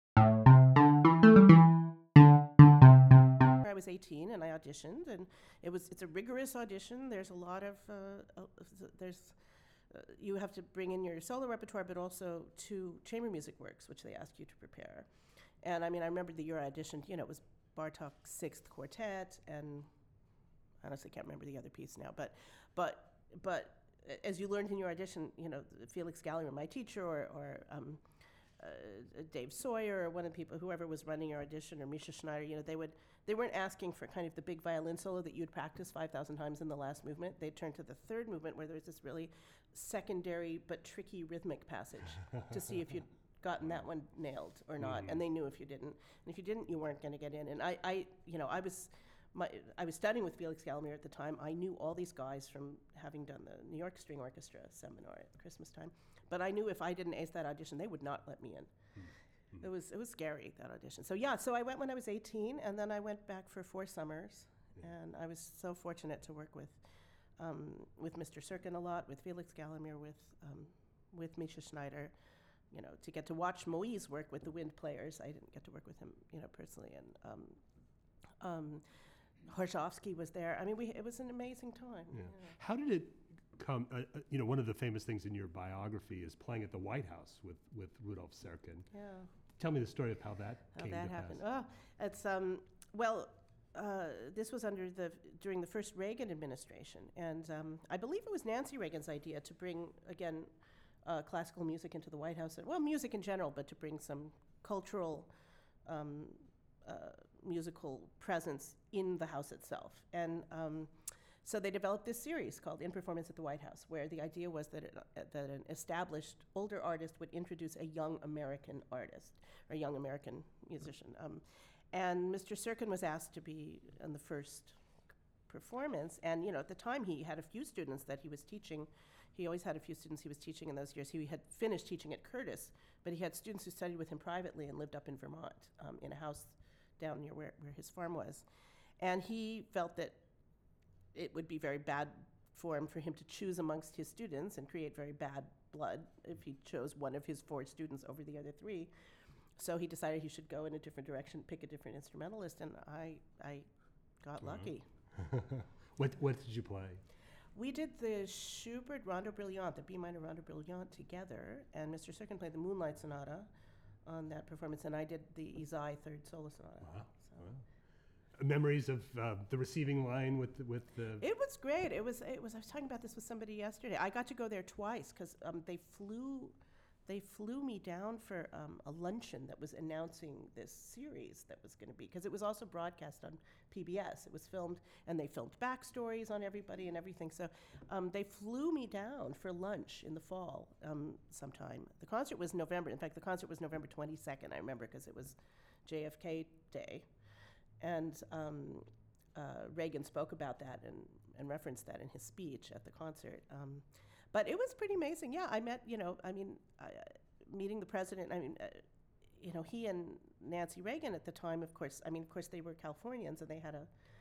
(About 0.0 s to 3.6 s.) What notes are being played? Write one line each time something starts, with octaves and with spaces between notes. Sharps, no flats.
A2
C3
D3
E3
A3
G3
E3
D3
D3
C3
C3
C3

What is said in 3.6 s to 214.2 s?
I was 18, and I auditioned, and it was it's a rigorous audition. There's a lot of uh, uh, there's uh, you have to bring in your solo repertoire, but also two chamber music works, which they ask you to prepare. And I mean, I remember the year I auditioned. You know, it was Bartok's Sixth Quartet, and I honestly can't remember the other piece now. But but but as you learned in your audition, you know, Felix Galimir, my teacher, or, or um, uh, Dave Soyer, or one of the people, whoever was running your audition, or Mischa Schneider, you know, they would they weren't asking for kind of the big violin solo that you'd practice five thousand times in the last movement. They'd turn to the third movement where there's this really secondary but tricky rhythmic passage to see if you'd gotten that one nailed or not, and they knew if you didn't, and if you didn't, you weren't going to get in. And I, I, you know, I was. My, I was studying with Felix Galimir at the time. I knew all these guys from having done the New York String Orchestra seminar at Christmas time. But I knew if I didn't ace that audition, they would not let me in. It was it was scary that audition. So yeah, so I went when I was 18, and then I went back for four summers, and I was so fortunate to work with um, with Mr. Serkin a lot, with Felix Galimir, with um, with Mischa Schneider. You know, to get to watch Moyse work with the wind players. I didn't get to work with him, you know, personally, and um, um, was there. I mean, we, it was an amazing time. Yeah. yeah. How did it come? Uh, uh, you know, one of the famous things in your biography is playing at the White House with with Rudolf Serkin. Yeah. Tell me the story of how that How came that to happened? pass. Oh, it's um. Well, uh, this was under the during the first Reagan administration, and um, I believe it was Nancy Reagan's idea to bring again uh, classical music into the White House. And well, music in general, but to bring some cultural. Um, uh, musical presence in the house itself. And um, so they developed this series called In Performance at the White House, where the idea was that, it, that an established older artist would introduce a young American artist or a young American musician. Um, And Mr. Serkin was asked to be in the first performance. And, you know, at the time, he had a few students that he was teaching. He always had a few students he was teaching in those years. He had finished teaching at Curtis, but he had students who studied with him privately and lived up in Vermont um, in a house down near where, where his farm was. And he felt that it would be very bad form for him to choose amongst his students and create very bad blood if he chose one of his four students over the other three. So he decided he should go in a different direction, pick a different instrumentalist, and I, I got lucky. what what did you play? We did the Schubert Rondo Brilliant, the B minor Rondo Brilliant together, and Mr. Serkin played the Moonlight Sonata on that performance, and I did the Ysaÿe Third Solo Sonata. Wow. So. Wow. Memories of uh, the receiving line with the, with the. It was great. It was. It was. I was talking about this with somebody yesterday. I got to go there twice because um, they flew, they flew me down for um, a luncheon that was announcing this series that was going to be because it was also broadcast on PBS. It was filmed and they filmed backstories on everybody and everything. So um, they flew me down for lunch in the fall um, sometime. The concert was November. In fact, the concert was November twenty second. I remember because it was JFK Day and um, uh, Reagan spoke about that and, and referenced that in his speech at the concert. Um, but it was pretty amazing. Yeah, I met, you know, I mean, I, meeting the president, I mean, uh, you know, he and Nancy Reagan at the time, of course, I mean, of course, they were Californians and they had a.